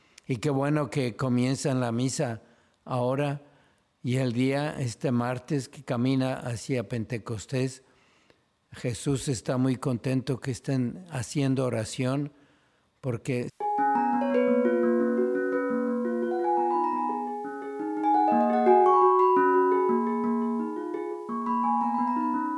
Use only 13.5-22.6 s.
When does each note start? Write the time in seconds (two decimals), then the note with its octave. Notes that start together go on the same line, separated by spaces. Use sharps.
13.60 G#4 G#5
13.78 C#4 G#5
13.95 B3 A#5
14.13 B3
14.21 C#5
14.30 B3 B4
14.48 A#3
14.65 F4
14.83 A#3
15.00 C#4
15.17 F#4
15.35 C#4
15.52 C#4 B4
15.70 A#3
15.87 A#3
16.05 F4
16.22 F4
16.31 F#5
16.39 F4
16.44 G#5
16.57 B3 A#5
16.71 D#4 B5
16.84 A#5
16.93 B3 G#5
17.09 G#4
17.27 G#4
17.44 C#4
17.62 G#4
17.79 D#4
17.97 D#4
18.04 G#5
18.14 G#4 F#5
18.28 D#5
18.32 A#3
18.41 D#5
18.50 G#4 F#5
18.66 F#4 G#5
18.84 F#4 C#6
18.93 B5
19.02 F#4
19.19 F#4 B5
19.36 C#4
19.54 F#4
19.72 G#4
19.89 A#3
20.07 G#4
20.24 A#3
20.42 G#4
20.59 D#4
20.76 F4
20.94 G#4
21.11 G#4
21.29 A#3 C#6
21.42 C#6
21.46 A#3 B5
21.64 A#3 G#5
21.81 B3 A#5
21.94 B3 B5
22.08 A#5
22.16 D#4 B5
22.34 C#4